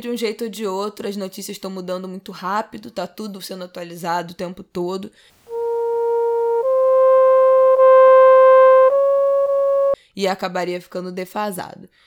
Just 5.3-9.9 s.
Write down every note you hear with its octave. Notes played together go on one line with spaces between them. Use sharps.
A#4
C5
C5
C#5
C#5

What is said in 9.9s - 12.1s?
e acabaria ficando defasado.